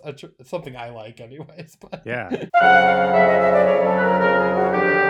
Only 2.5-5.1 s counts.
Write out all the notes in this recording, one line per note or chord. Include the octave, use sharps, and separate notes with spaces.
F5
F2 C#3 F#3 F#5
F5
F2 C#3 F#3 E5
D#5
E5
D5
F2 C#3 F#3 C#5
A4
B4
A#4
F2 C#3 F#3 A#4
G#4
F#4
D#2 D3 F3 G4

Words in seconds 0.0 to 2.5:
a, something i like anyways but yeah.